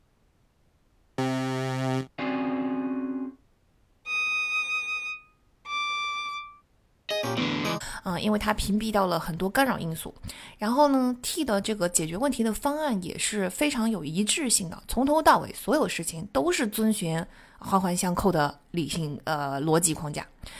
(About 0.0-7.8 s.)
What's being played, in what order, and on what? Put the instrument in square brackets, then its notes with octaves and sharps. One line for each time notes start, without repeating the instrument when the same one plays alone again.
[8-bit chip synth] C3
[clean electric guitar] C4 C#4 F#4 G#4 D5 F5
[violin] D#6
D6
[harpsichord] G#4 [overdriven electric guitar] D#5
[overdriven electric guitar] A#2 [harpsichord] C#4 G4
[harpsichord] E2 [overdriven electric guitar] A2 D3
[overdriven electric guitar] C#2 E3 [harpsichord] G#3 D4 D#4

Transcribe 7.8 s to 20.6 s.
嗯，因为它屏蔽掉了很多干扰因素。然后呢，T 的这个解决问题的方案也是非常有一致性的，从头到尾所有事情都是遵循 环环相扣的理性呃逻辑框架。